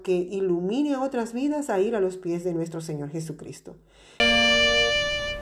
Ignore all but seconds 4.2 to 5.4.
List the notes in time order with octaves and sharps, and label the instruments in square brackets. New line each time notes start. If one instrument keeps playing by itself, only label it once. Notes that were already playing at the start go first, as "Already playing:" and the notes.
Already playing: [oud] A#3 A#4 [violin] D5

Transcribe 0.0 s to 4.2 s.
que ilumine a otras vidas a ir a los pies de nuestro Señor Jesucristo.